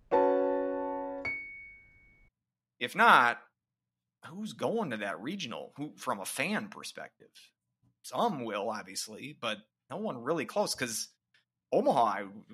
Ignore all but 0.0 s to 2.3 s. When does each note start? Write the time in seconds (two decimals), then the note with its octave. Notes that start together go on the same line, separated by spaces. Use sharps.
0.11 C#4 F#4 B4 A5
1.25 C#7